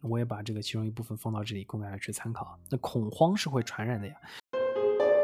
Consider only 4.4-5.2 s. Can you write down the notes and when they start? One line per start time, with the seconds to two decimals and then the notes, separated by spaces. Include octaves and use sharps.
4.53 C5
4.76 G#4
5.00 D5